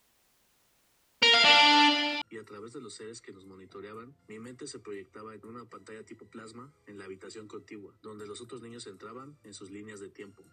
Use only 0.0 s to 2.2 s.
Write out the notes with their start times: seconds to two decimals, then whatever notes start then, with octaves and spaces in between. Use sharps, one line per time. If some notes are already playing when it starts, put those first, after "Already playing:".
1.22 A#4
1.33 F5
1.44 D4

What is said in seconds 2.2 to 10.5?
Y a través de los seres que nos monitoreaban, mi mente se proyectaba en una pantalla tipo plasma en la habitación contigua, donde los otros niños entraban en sus líneas de tiempo.